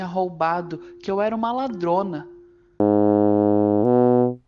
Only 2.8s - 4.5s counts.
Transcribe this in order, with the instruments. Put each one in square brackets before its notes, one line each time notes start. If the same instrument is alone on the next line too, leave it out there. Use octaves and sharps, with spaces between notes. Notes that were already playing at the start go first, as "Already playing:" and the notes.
Already playing: [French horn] G#2
B2